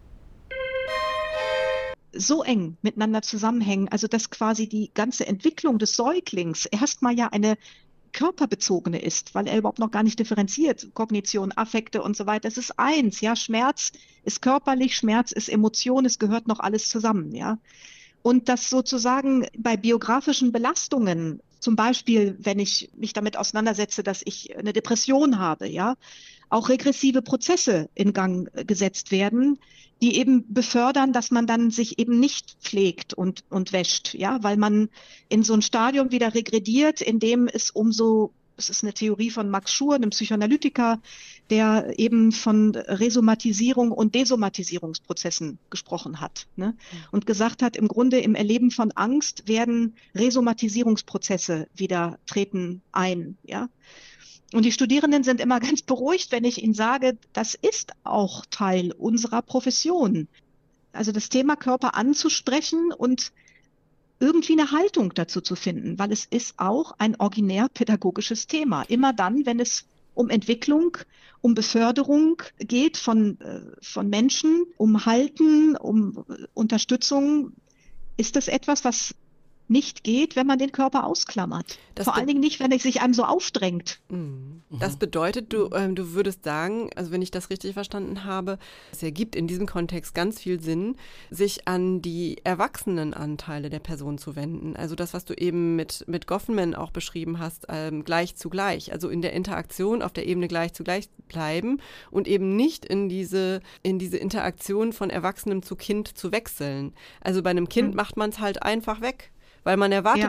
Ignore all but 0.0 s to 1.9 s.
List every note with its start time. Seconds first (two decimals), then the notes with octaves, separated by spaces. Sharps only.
0.51 C5
0.88 D#5 C6
1.32 A4 C5